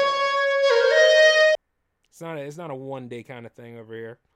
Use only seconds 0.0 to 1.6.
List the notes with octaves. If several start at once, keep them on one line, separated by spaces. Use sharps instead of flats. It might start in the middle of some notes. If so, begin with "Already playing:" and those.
Already playing: C#5
C#5
A#4
C5
D#5